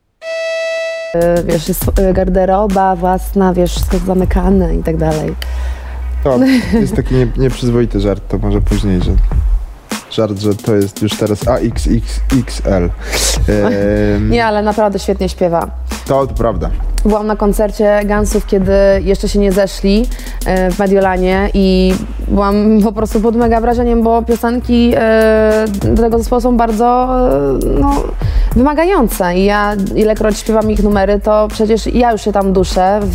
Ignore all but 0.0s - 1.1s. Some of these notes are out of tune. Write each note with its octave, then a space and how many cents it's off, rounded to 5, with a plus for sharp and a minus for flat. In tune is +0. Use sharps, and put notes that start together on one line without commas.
E5 -10